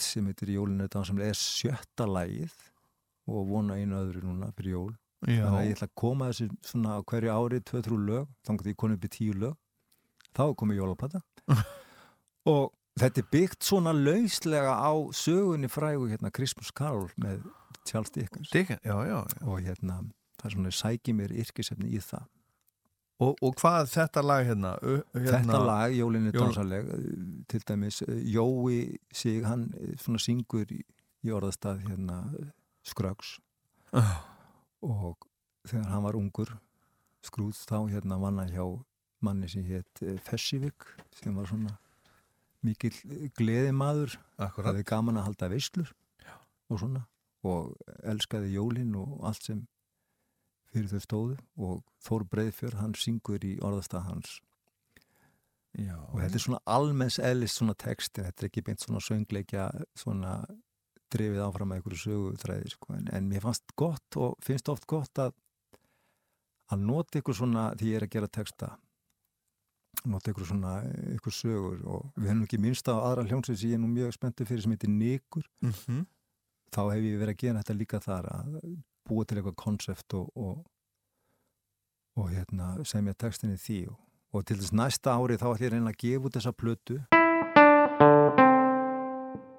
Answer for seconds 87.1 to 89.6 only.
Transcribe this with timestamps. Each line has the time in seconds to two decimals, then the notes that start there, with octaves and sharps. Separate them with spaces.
87.12 E4
87.56 D4
88.00 D3
88.38 C4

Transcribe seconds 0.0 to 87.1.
sem heitir Jólinu dansamlega er sjötta lagið og vona einu öðru núna fyrir jól. Já, þannig að ég ætla að koma þessu svona hverju ári, tvö, þrjú lög ég koni upp í tíu lög. Þá komið jólapata og þetta er byggt svona lauslega á sögunni frægu hérna Christmas Carol með Charles Dickens. Dikka, já, já, já. og hérna það er svona sæki mér yrkisefni í það. Og, og hvað þetta lag hérna? hérna þetta lag, Jólinni Jól- dansaleg til dæmis, eh, Jói sig, hann eh, svona syngur í, í orðastað hérna skröks Ah, og þegar hann var ungur skrúð þá hérna vann hann hjá manni sem hétt Fessivik sem var svona mikill gleðimaður. Akkurat. hafði gaman að halda veislur og svona og elskaði jólin og allt sem fyrir þau stóðu. Og Þór Breiðfjör hann syngur í orðastað hans. Já, og þetta er svona almenns eðlist svona texti, þetta er ekki beint svona söngleikja svona drifið áfram með einhverju sögutræði sko. en, en mér fannst gott og finnst oft gott að að nota ykkur svona því ég er að gera texta nota ykkur svona ykkur sögur og við hefum ekki minnst á aðra hljómsveit sem ég er nú mjög spenntið fyrir sem heitir Nikur. Mhm. þá hef ég verið að gera þetta líka þar að búa til eitthvað konsept og, og, og hérna, semja textinni því og, og til þess næsta ári þá ætlum ég að reyna að gefa út þessa plötu